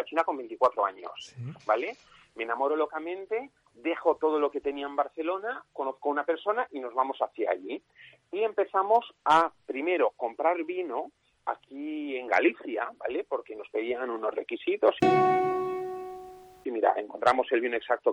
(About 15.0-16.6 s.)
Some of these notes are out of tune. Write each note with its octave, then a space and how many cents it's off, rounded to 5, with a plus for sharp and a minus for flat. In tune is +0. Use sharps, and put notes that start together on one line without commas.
F#4 +5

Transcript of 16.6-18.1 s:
y mira, encontramos el vino exacto